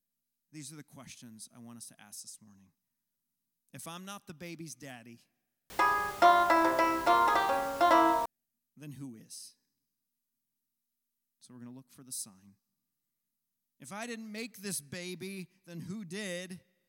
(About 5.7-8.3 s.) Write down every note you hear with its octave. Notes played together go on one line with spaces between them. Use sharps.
G3 G#4
G3 F4
E4
C3
E4
A#3 F4
G#4
G4
C#4
F4
A#3 E4